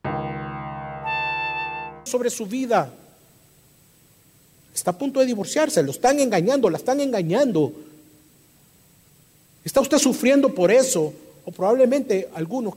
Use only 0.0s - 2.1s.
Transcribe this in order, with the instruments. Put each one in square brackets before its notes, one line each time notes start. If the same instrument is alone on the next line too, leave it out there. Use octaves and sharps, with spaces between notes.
[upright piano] C#2 D#3
[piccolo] A5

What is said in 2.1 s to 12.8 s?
sobre su vida. Está a punto de divorciarse. Lo están engañando, la están engañando. ¿Está usted sufriendo por eso? O probablemente algunos